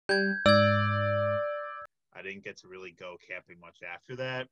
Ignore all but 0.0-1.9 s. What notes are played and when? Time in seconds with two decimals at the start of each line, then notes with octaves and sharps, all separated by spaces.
0.09 G3 G6 G#6
0.46 G#2 D5 E6 G#6